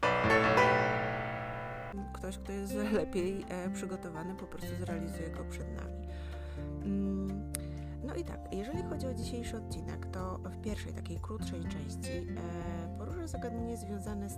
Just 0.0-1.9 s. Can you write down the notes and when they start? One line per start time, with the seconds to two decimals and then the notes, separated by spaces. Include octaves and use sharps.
0.03 B1 B4 D5
0.24 A2
0.30 A4 C#5
0.43 B1
0.57 G4 B4
0.64 B1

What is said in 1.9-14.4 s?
ktoś, kto jest lepiej e, przygotowany, po prostu zrealizuje go przed nami. I tak, jeżeli chodzi o dzisiejszy odcinek, to w pierwszej takiej krótszej części e, poruszę zagadnienie związane z